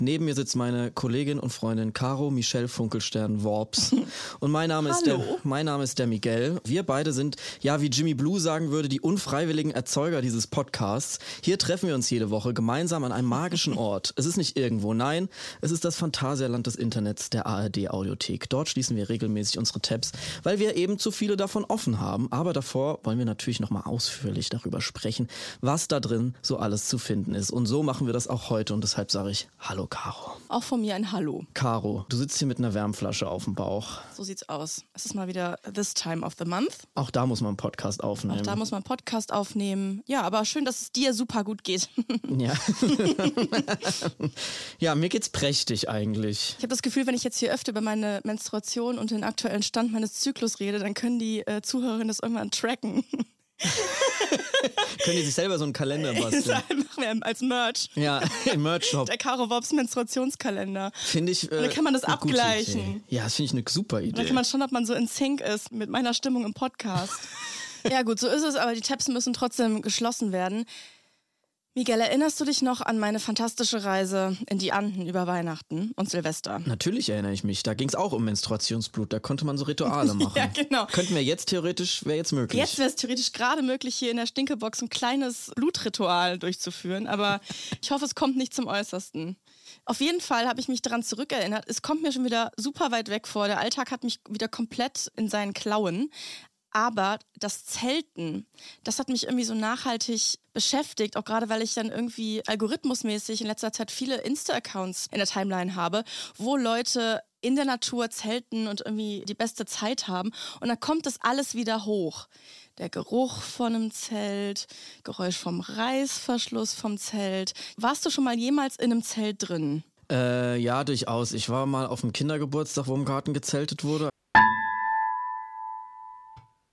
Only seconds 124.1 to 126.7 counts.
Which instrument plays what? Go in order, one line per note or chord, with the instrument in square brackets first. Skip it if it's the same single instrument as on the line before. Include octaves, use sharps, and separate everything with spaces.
[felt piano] A5 B5 G#6 A6